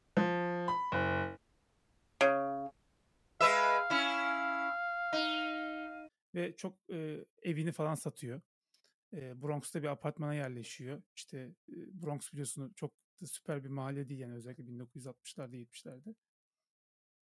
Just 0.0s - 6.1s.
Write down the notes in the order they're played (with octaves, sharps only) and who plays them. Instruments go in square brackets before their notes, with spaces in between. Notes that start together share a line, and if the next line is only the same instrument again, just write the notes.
[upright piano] F3
B5
F#1
[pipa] C#3
[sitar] G#3 B4 E5 [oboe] F5
[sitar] C#4 E4
D#4